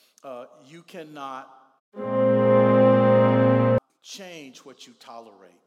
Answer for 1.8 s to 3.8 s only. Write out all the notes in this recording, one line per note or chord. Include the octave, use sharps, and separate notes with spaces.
A#2 G#3 C4